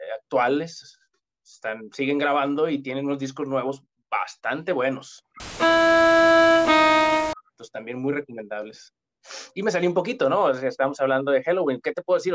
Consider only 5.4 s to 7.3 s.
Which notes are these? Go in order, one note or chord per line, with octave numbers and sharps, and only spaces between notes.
E4
D#4